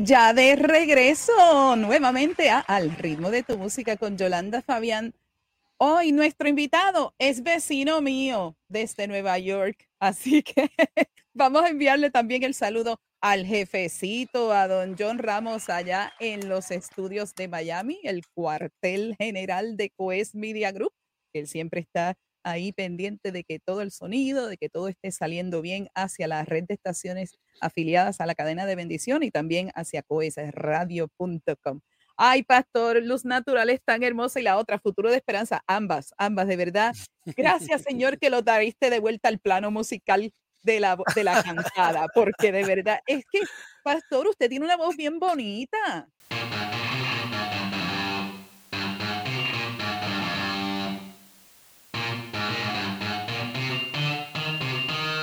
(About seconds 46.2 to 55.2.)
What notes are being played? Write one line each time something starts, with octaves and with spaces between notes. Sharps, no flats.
A#2
G#2
A#2
C3
A#2
G#2
G2
G2
F2
G2
G2
G#2
C3
A#2
G#2
G#2
G2
F2
G2
A#2
G#2
A#2
G#2
G2
G#2
A#2
C3
D3
D#3
C3
D#3